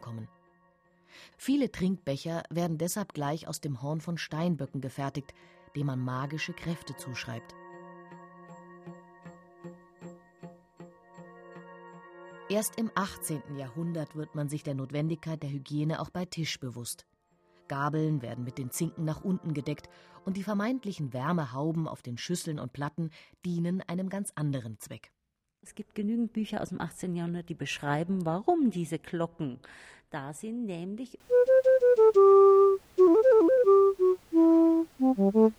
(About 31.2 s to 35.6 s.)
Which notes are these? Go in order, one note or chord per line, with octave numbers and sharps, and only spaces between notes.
B4
C5
C5
B4
A4
G4
F#4
E4
A4
C5
A4
E4
C5
B4
G4
F#4
E4
C4
G3
A3